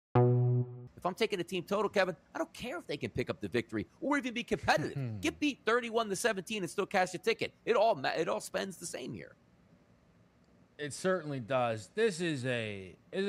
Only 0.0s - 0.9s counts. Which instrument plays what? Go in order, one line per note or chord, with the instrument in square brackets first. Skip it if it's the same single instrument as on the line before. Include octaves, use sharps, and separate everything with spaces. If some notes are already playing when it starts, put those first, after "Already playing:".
[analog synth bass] B2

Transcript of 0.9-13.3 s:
If I'm taking a team total, Kevin, I don't care if they can pick up the victory or even be competitive. Hmm. Get beat 31 to 17 and still cash a ticket. It all it all spends the same here. It certainly does. This is a is